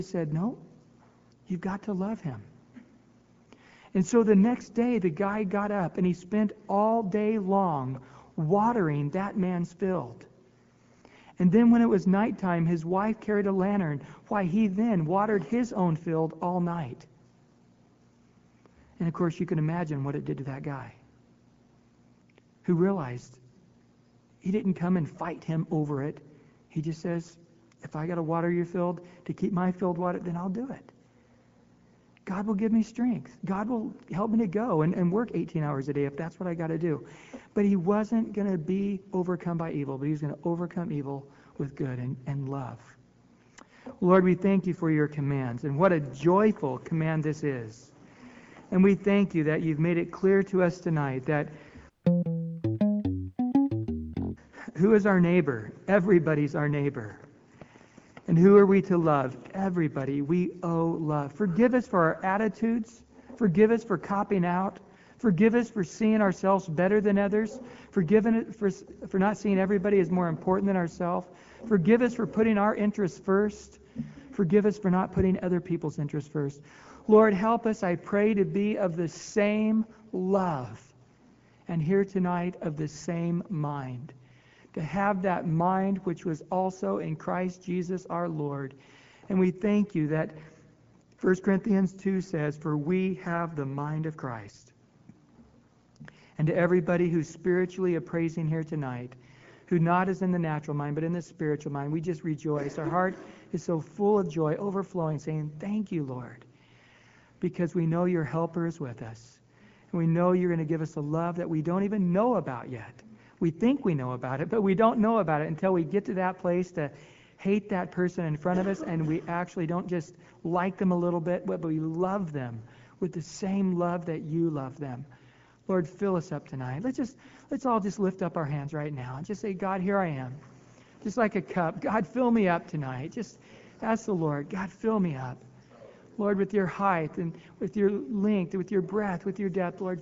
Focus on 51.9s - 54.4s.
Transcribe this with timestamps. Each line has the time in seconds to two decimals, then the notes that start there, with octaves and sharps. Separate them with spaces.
52.06 F3
52.26 E3
52.64 A2
52.81 G#3
53.05 F#2
53.39 B3
53.55 C#4
53.71 A2
53.88 D#2
54.17 F1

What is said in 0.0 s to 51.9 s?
said, No, you've got to love him. And so the next day, the guy got up and he spent all day long watering that man's field. And then when it was nighttime, his wife carried a lantern, why he then watered his own field all night. And of course, you can imagine what it did to that guy who realized he didn't come and fight him over it. He just says, if I got to water your field to keep my field watered, then I'll do it. God will give me strength. God will help me to go and, and work 18 hours a day if that's what I got to do. But he wasn't going to be overcome by evil, but he was going to overcome evil with good and, and love. Lord, we thank you for your commands, and what a joyful command this is. And we thank you that you've made it clear to us tonight that